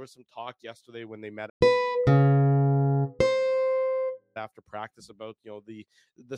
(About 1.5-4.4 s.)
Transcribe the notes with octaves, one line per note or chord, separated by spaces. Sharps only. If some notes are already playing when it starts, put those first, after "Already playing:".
B4
C#3
C5